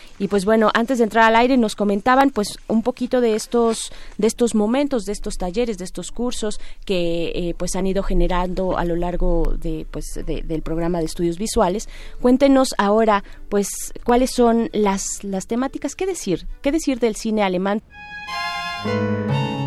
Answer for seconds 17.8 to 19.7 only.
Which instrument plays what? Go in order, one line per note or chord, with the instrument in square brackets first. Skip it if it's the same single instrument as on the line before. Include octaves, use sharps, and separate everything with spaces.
[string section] G#5
[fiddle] F5 C6
[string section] G#2 [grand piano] A3 B4
[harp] C#3 [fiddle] A4 A#5